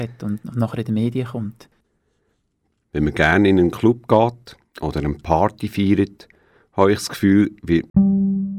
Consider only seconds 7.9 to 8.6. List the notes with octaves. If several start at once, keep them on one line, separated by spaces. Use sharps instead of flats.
G3